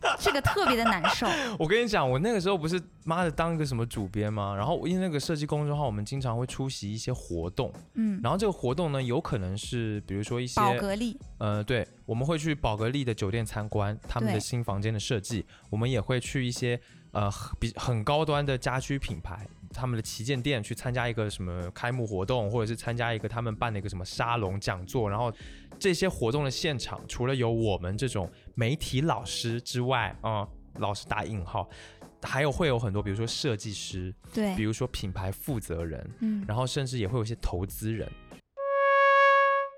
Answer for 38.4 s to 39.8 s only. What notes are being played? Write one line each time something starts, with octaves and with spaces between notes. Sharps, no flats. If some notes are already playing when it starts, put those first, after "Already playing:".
C#5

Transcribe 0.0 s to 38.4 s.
这个特别的难受。我跟你讲，我那个时候不是妈的当一个什么主编吗？然后因为那个设计公众号，我们经常会出席一些活动，嗯，然后这个活动呢，有可能是比如说一些宝格丽，呃，对，我们会去宝格丽的酒店参观他们的新房间的设计，我们也会去一些呃比很高端的家居品牌他们的旗舰店去参加一个什么开幕活动，或者是参加一个他们办的一个什么沙龙讲座，然后这些活动的现场，除了有我们这种媒体老师之外，啊、老师打引号，还有会有很多，比如说设计师，对比，如说品牌负责人，嗯，然后甚至也会有一些投资人，